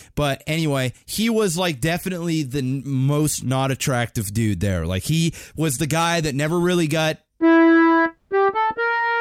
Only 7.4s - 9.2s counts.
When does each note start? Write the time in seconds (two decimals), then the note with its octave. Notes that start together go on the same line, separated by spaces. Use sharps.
7.42 E4
8.32 G4
8.54 A4
8.78 A#4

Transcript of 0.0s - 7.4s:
But anyway, he was like definitely the most not attractive dude there. Like he was the guy that never really got